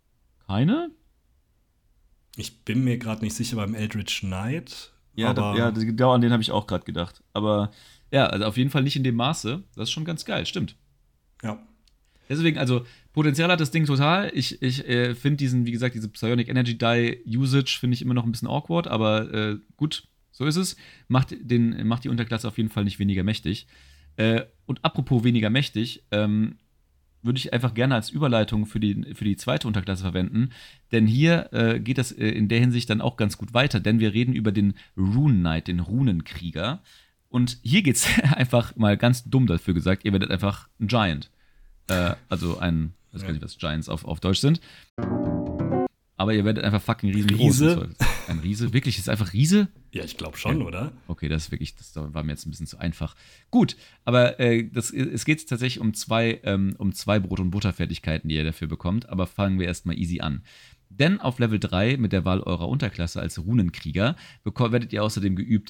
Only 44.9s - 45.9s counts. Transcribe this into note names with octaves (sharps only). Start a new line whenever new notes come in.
F#2 A#2
B1 D4
A1 E2
E1
G2 C3 E3
C4 F#4